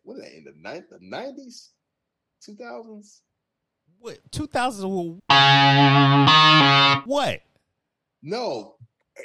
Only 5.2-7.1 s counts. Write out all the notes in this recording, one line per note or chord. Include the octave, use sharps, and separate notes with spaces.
C#3
D#3
C#3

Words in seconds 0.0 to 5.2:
When that in the ninth, the nineties, two thousands? What two thousand?